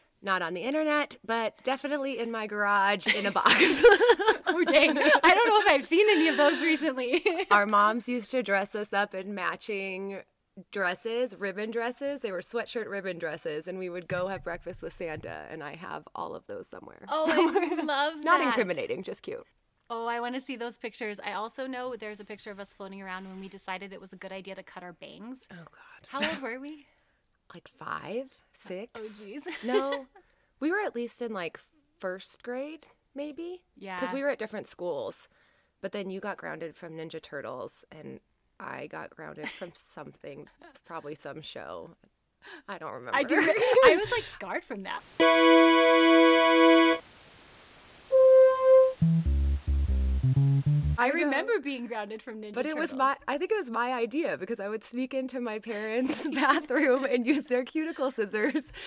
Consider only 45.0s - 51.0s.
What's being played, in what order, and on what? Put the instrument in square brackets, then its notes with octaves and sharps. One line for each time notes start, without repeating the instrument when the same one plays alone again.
[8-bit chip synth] E4 B4 C#6
[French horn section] C5
[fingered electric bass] E3
C#2
C#2
C2
C3
C#3
D3
D2